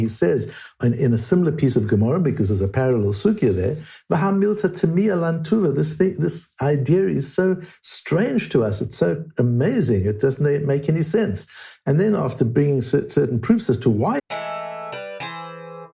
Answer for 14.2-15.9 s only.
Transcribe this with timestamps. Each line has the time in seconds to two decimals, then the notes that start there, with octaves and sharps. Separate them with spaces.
14.30 E3 G#3 A3 E4
14.92 G3 B4
15.20 E3 G#4 C5